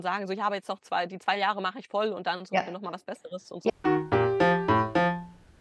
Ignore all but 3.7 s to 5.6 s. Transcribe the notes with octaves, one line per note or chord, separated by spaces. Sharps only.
D#3 F#4
A#2 G4
F3
A2
F3